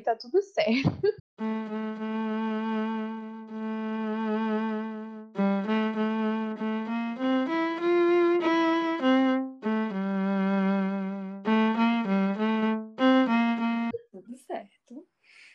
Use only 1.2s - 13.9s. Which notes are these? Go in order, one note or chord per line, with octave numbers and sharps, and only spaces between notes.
A3
A3
A3
A3
G3
A3
A3
A3
A#3
C4
E4
F4
E4
C4
A3
G3
A3
A#3
G3
A3
C4
A#3
A#3